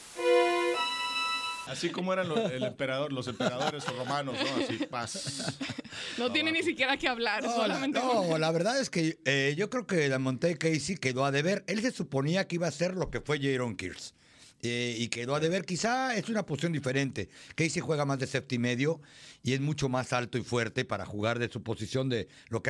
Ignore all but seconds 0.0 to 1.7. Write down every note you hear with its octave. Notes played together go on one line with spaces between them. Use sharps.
F4 B4
B5 E6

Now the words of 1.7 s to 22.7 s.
Así como eran los, el emperador, los emperadores romanos, ¿no? Así, paz. No tiene ni siquiera que hablar, No, la, solamente. no, la verdad es que eh, yo creo que la Monte Casey quedó a deber. Él se suponía que iba a ser lo que fue Jaron Kears. Eh, y quedó a deber. Quizá es una posición diferente. Casey juega más de safety medio y es mucho más alto y fuerte para jugar de su posición de lo que